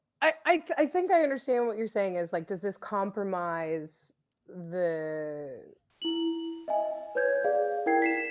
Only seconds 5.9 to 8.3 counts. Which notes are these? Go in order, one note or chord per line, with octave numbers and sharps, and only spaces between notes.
E4 F#7
D#5 E5 G#5
B4 C#5 G6 G#6
G#4 D5 F5
E4 A#4 G5 G#6 C7
B6 C7 E7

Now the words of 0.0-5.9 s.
I, I I think I understand what you're saying is like, does this compromise the